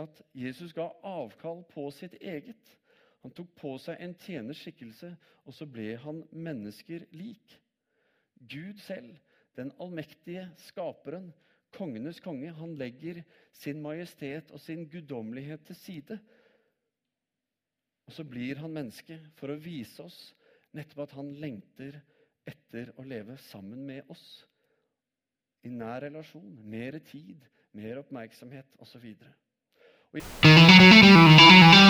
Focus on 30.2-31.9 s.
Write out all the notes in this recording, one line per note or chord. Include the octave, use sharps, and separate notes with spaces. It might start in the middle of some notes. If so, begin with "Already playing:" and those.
D#3
E3
F#3
F#3
A3
G3
E3
D#3
E3
F#3
E3
G3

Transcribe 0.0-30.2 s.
at Jesus ga avkall på sitt eget. Han tok på seg en tjeners skikkelse, og så ble han mennesker lik. Gud selv, den allmektige skaperen, kongenes konge, han legger sin majestet og sin guddommelighet til side. Og så blir han menneske for å vise oss nettopp at han lengter etter å leve sammen med oss i nær relasjon, mer tid, mer oppmerksomhet osv. Og